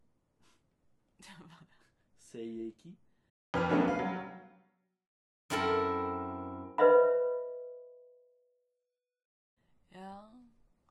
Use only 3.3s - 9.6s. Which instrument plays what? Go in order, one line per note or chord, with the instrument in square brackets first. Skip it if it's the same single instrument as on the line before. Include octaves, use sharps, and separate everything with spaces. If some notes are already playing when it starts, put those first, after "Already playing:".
[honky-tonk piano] F2 B4 F6
F#3 A3 B3 C#4 D4 F#4
B4 F5
F#3 G3
[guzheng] F#2 C4 E4 A4 A#4
[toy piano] B4 C5 D#5 E5 B5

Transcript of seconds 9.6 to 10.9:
や